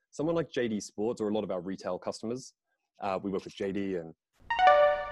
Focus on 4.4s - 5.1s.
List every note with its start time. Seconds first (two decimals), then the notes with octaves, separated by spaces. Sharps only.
4.50 A#5
4.59 F#5
4.67 D5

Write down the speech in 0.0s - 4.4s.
Someone like JD Sports or a lot of our retail customers, uh, we work with JD and